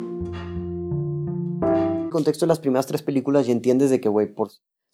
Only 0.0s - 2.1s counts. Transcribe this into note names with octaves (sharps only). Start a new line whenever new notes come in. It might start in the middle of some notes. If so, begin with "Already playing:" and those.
Already playing: F3 A#3 F4
F2
F2
D3
F3
G2 E4 G4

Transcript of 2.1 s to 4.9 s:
contexto de las primeras tres películas y entiendes de que, güey, por, o